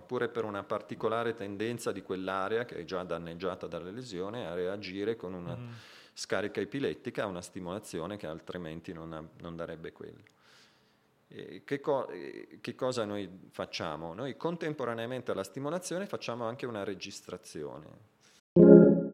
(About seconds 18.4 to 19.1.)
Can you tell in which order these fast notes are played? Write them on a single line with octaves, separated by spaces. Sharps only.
F3 G#3 C#4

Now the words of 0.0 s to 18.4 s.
oppure per una particolare tendenza di quell'area che è già danneggiata dalle lesioni a reagire con una... Uh-huh scarica epilettica una stimolazione che altrimenti non, ha, non darebbe quello. Che, co- che, cosa noi facciamo? Noi contemporaneamente alla stimolazione facciamo anche una registrazione